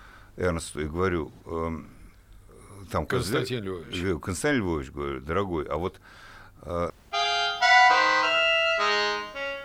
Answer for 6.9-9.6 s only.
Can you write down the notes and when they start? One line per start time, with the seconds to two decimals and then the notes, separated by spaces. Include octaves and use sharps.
7.14 G#4 F5 G5
7.62 F5 F#5 B5
7.90 D#3 B4 C5
8.23 E5 F6
8.79 G#3 D#4
9.35 C#4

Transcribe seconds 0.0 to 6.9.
Эрнсту и говорю, эм, там Константин Львович. Константин Львович, говорю, дорогой, а вот э,